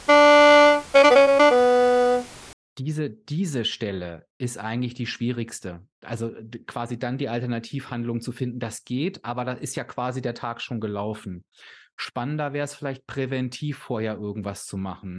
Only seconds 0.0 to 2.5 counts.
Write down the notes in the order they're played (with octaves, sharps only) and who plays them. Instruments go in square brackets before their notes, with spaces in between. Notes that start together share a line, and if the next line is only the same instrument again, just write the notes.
[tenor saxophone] D4
C#4
D4
B3
C#4
C#4
D4
B3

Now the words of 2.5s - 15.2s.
diese, diese Stelle ist eigentlich die schwierigste. Also quasi dann die Alternativhandlung zu finden, das geht, aber da ist ja quasi der Tag schon gelaufen. Spannender wäre es vielleicht präventiv vorher irgendwas zu machen.